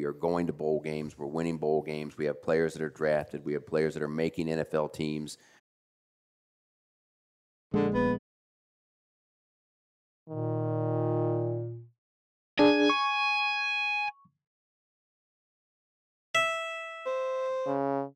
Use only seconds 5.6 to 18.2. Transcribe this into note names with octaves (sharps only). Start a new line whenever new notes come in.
A#1 D3 G#3
D#1 B3
A#2 D#3
D4 G#4 G#5
C#6
E5
C5
C#3